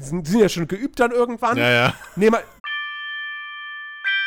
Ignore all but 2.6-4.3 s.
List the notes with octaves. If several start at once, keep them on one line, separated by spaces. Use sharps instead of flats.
D6 A6 D7 G7
G6 B6 D7 G7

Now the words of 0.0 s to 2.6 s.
die sind, die sind ja schon geübt dann irgendwann. Ja, ja. Nehmen,